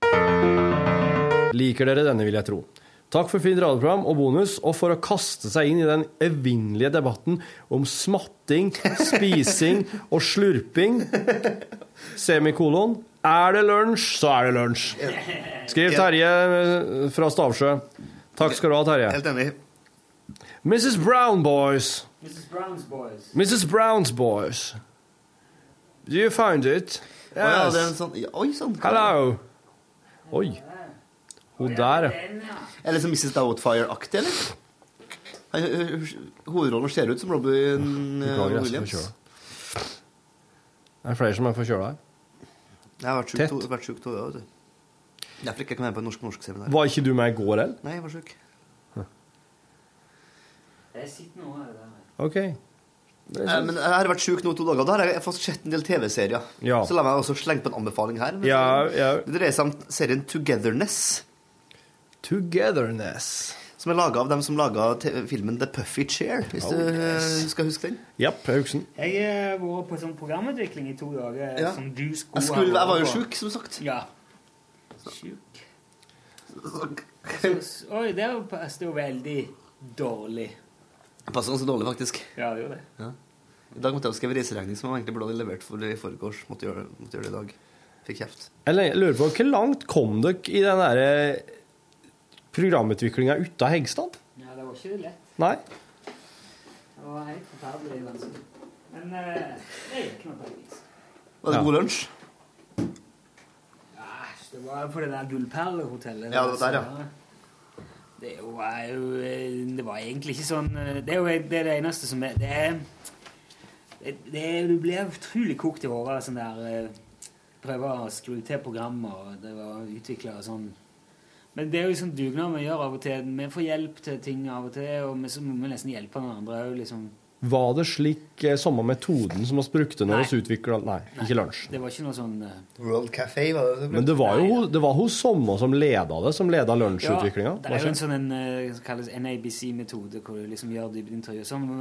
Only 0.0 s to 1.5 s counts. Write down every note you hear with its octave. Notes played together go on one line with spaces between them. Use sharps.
A#4
F2 A4
F2
F3
F2
D3
F2
D3
D3
A#4